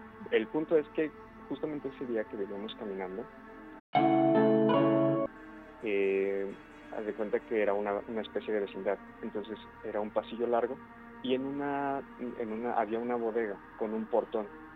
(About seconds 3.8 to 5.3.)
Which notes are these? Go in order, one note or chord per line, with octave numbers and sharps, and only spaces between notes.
C#3 A3 E4 F#5
C#3 A3 E4 A4
B4
C#3 A3 E4 C#5